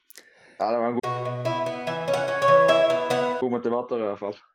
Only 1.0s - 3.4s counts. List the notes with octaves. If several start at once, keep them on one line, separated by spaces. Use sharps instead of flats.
B2 F#4
B2
B3 E4
B3
E3 E5
C#4
F#5
C#4
C#5
E3
E4 E5
B3
B3 F#5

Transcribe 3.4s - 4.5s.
god motivator i hvert fall.